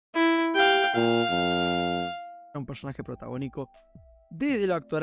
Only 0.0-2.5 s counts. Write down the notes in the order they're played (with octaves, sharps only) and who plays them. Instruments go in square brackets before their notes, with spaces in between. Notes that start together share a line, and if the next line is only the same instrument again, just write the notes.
[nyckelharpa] E4
[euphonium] G4 [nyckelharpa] F5 G5
[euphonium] A#2 [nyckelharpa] F5
[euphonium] F2